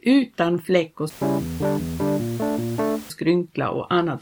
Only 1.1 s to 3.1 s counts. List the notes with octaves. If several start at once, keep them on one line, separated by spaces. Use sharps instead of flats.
C#3 G3 C#4 E4
E2
D3 G3 D4
E2
D3 G3 D4
A#2
A3 D4
A#2
A3 D4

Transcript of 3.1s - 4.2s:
skrynkla och annat